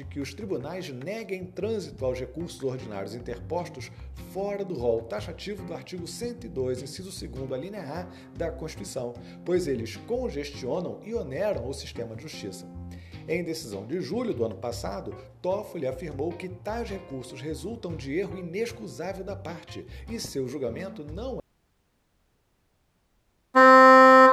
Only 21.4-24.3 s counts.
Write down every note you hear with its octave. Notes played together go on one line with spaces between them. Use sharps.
C4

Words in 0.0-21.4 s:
que os tribunais neguem trânsito aos recursos ordinários interpostos fora do rol taxativo do artigo 102, inciso 2 a linha A da Constituição, pois eles congestionam e oneram o sistema de justiça. Em decisão de julho do ano passado, Toffoli afirmou que tais recursos resultam de erro inexcusável da parte e seu julgamento não